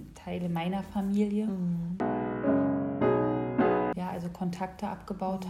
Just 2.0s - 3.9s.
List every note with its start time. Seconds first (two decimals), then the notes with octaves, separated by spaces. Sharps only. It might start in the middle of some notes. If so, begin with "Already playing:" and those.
Already playing: B1 B2 G#3 B3 F#4
2.43 F#2 C#3 G#3 C#4
3.00 B1 B2 F#3 D#4 G#4
3.58 B1 B2 F#3 B3 G#4